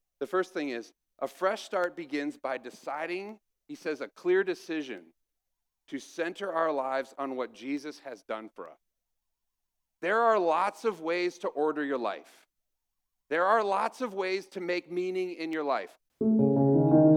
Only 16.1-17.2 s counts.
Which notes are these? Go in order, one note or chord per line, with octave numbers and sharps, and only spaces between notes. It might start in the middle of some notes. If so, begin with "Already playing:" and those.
A3
C#3
C#3
D#3
D#3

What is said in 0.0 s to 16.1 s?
The first thing is a fresh start begins by deciding, he says a clear decision to center our lives on what Jesus has done for us. There are lots of ways to order your life. There are lots of ways to make meaning in your life.